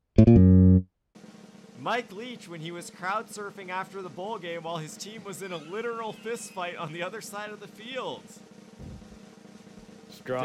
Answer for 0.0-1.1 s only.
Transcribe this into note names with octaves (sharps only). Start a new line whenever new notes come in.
A2
A#2
F#2